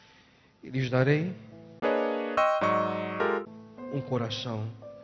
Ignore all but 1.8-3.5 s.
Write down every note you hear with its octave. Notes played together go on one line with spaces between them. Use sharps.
A#3 D4 G#4 B4 C#5 D#5
D#5 G5 C6 C#6 E6 F#6
G#2 F#3 D5 D#5 C#6
G#3 F4 G4 A4 A#4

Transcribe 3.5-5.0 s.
um coração